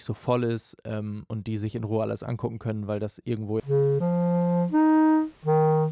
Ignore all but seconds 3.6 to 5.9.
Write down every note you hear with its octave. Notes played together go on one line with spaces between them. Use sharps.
C#3
F3
D#4
D#3